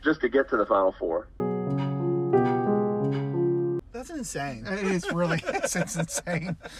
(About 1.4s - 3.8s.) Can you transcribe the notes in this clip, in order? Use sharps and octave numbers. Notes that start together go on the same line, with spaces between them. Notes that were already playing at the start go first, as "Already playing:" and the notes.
Already playing: B2 F#3 G#4
C#3
F3
B2 G4
G#3
C#3
F3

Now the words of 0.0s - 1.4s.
just to get to the Final Four.